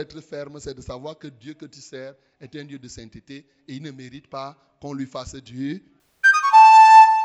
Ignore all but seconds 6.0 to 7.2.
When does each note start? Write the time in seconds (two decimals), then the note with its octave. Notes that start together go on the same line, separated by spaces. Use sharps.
6.23 G6
6.33 D#6
6.42 C#6
6.52 A5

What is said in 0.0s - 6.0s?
être ferme, c'est de savoir que Dieu que tu sers est un Dieu de sainteté et il ne mérite pas qu'on lui fasse du,